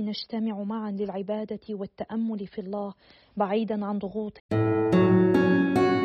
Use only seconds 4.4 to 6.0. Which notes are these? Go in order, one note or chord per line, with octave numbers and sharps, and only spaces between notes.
A2
F#3
C#4
F#4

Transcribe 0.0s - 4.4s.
نجتمع معا للعبادة والتأمل في الله بعيدا عن ضغوط